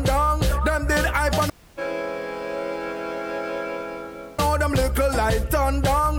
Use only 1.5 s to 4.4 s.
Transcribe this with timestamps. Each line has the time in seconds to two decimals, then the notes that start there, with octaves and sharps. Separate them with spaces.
1.78 E3 G#3 C4 C#4 E4 C#5